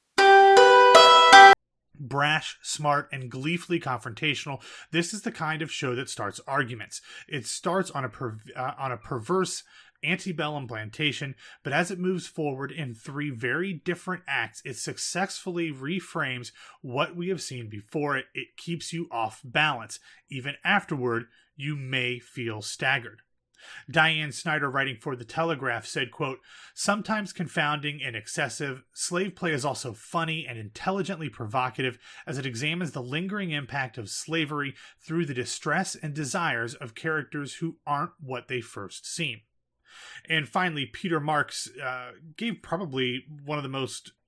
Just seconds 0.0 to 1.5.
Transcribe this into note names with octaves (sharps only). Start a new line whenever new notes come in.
G4
B4
E5
G4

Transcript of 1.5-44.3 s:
brash, smart, and gleefully confrontational. This is the kind of show that starts arguments. It starts on a per- uh, on a perverse antebellum plantation, but as it moves forward in three very different acts, it successfully reframes what we have seen before it. It keeps you off balance. Even afterward, you may feel staggered. Diane Snyder, writing for The Telegraph, said, quote, Sometimes confounding and excessive, slave play is also funny and intelligently provocative as it examines the lingering impact of slavery through the distress and desires of characters who aren't what they first seem. And finally, Peter Marks uh, gave probably one of the most,